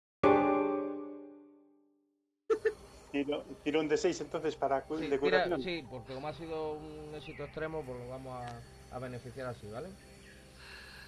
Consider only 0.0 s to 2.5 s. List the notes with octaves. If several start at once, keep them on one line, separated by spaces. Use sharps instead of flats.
D4 G4 G#4 C5 C#5 D6